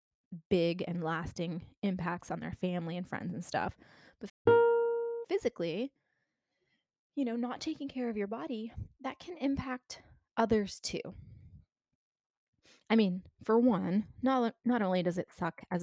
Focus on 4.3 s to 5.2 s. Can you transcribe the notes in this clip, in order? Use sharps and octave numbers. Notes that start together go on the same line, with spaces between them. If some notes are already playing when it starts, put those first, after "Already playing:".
A#4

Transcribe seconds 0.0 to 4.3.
big and lasting impacts on their family and friends and stuff. But